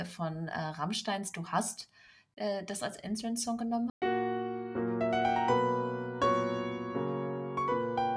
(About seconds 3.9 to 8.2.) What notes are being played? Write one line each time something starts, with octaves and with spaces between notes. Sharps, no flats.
A#2 A#3 F#4 F#5
A#2 F#3 A#3
E5
F#5
G5
A#5
B2 F#3 A#3 B4 B5
A#2 F#3 B3 C#5 C#6
C#3 F#3 A#3
C#6
A#2 A#3 B4 B5
G5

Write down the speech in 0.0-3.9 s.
von äh, Rammsteins Du hast äh, das als Entrance-Song genommen